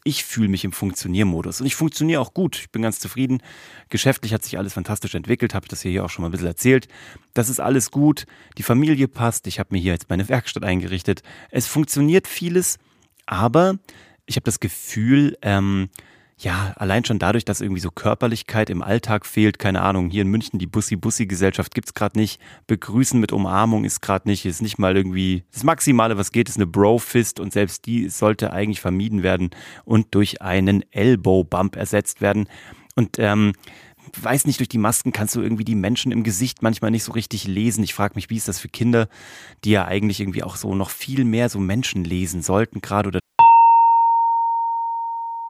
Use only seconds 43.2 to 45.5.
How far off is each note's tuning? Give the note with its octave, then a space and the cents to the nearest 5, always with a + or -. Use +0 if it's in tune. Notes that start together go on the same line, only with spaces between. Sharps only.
A#5 -20